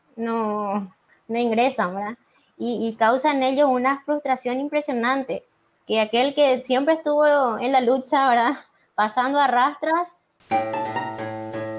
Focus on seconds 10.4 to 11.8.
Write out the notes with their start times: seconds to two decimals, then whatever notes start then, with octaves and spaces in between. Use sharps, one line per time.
10.51 A2 G5
10.73 A5
10.85 A2
10.96 A#5
11.18 A2
11.53 A2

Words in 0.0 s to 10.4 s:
no, no, ingresan, ¿verdad? Y, y causa en ellos una frustración impresionante, que aquel que siempre estuvo en la lucha, ¿verdad? Pasando a rastras,